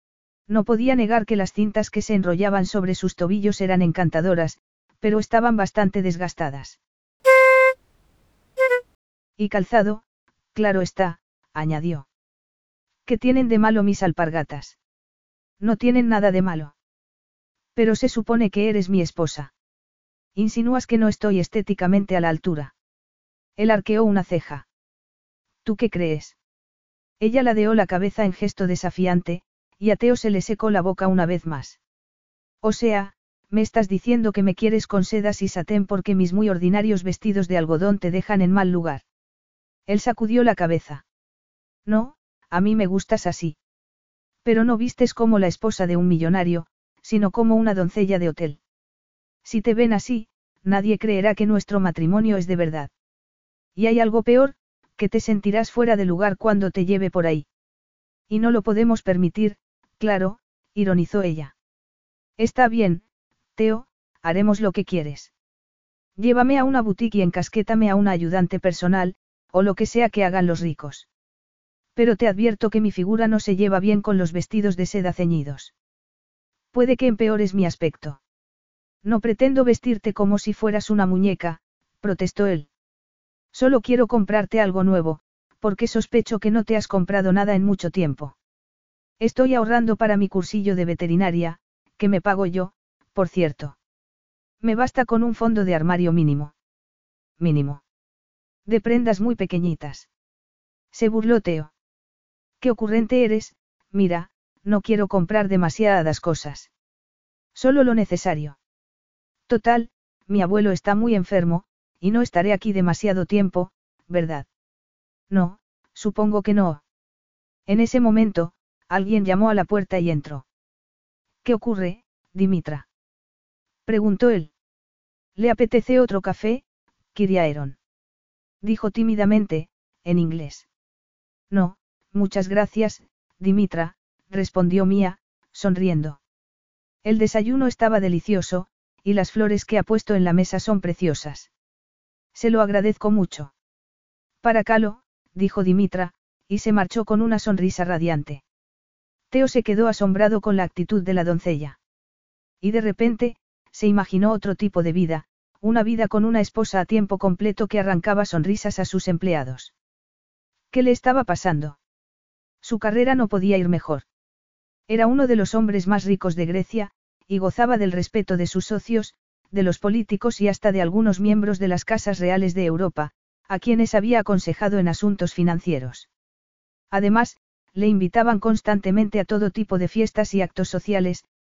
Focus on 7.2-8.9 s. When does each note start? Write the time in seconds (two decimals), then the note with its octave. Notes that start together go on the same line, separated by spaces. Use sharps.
7.26 C5
8.58 C5
8.69 B4